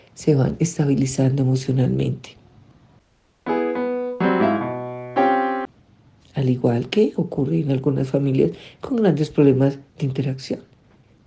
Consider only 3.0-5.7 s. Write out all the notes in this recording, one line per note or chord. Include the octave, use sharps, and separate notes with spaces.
B3 E4 G#4
B3
F#3 G3 C4
G#2 E4 E5 F5
B2
C4 C#4 F4 G4 C#5 G5